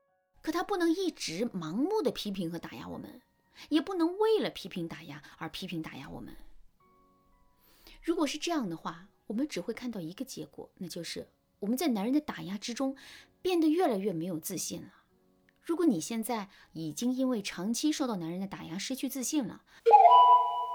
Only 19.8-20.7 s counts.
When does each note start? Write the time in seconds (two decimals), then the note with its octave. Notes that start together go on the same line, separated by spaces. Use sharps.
19.86 A#4
19.91 G#5
19.97 G5
20.03 F5
20.08 B5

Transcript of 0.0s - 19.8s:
可他不能一直盲目的批评和打压我们，也不能为了批评打压而批评打压我们。如果是这样的话，我们只会看到一个结果，那就是我们在男人的打压之中变得越来越没有自信了。如果你现在已经因为长期受到男人的打压失去自信了，